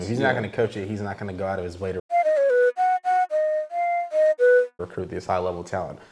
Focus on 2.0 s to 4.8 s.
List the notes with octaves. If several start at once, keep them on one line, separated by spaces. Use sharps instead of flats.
F5
D#5
C#5
B4
F#5
F#5
D#5
F5
D#5
B4